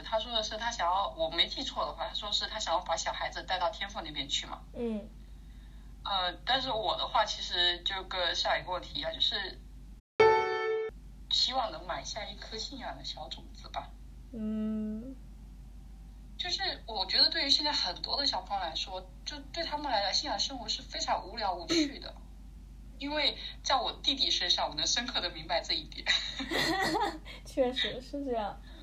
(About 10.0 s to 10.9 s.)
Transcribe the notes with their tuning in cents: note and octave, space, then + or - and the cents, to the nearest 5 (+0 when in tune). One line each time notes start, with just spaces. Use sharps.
F#4 +20 A4 +0